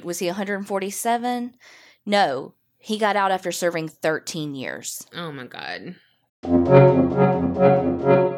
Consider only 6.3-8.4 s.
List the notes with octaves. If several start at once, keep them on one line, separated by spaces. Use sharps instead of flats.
F2
C#3 F#3
F2
C#3 F#3
F2
C#3 F#3
F2
C#3 F#3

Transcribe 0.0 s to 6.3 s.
Was he 147? No, he got out after serving 13 years. Oh my god!